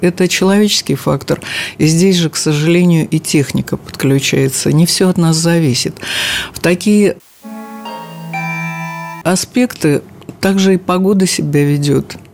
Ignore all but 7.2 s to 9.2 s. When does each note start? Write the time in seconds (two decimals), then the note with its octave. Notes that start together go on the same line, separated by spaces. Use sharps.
7.43 A3 C#4
7.85 E3 C5 D#5 A#5
8.33 E4 G5 A5 A#5 D7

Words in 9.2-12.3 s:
аспекты также и погода себя ведет.